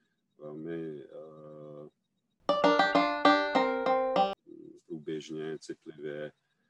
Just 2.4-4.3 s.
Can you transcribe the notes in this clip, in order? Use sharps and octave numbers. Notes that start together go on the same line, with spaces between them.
D5
D4 A#4
G4
D4 F4
D4 G4
C4 A#4
C4
G3